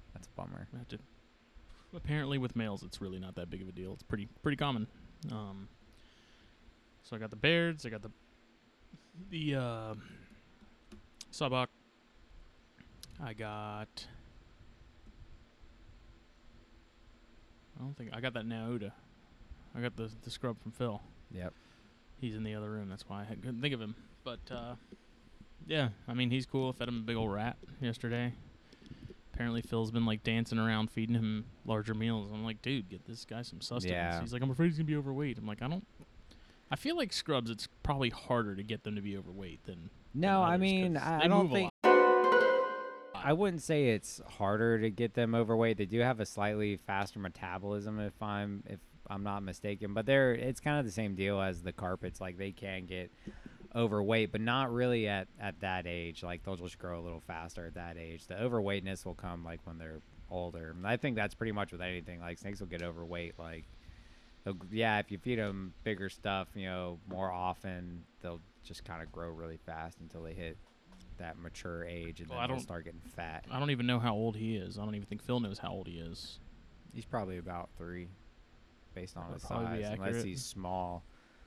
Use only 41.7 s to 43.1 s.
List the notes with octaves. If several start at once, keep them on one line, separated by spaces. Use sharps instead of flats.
D4 F#4 B4 C5
C5
B4
C5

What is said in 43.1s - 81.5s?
I wouldn't say it's harder to get them overweight. They do have a slightly faster metabolism, if I'm if I'm not mistaken. But they're it's kind of the same deal as the carpets. Like they can get overweight, but not really at at that age. Like they'll just grow a little faster at that age. The overweightness will come like when they're older. And I think that's pretty much with anything. Like snakes will get overweight. Like yeah, if you feed them bigger stuff, you know, more often, they'll just kind of grow really fast until they hit that mature age, and Well, then they'll start getting fat. I don't even know how old he is. I don't even think Phil knows how old he is. He's probably about three, based on That'd his size, unless he's small.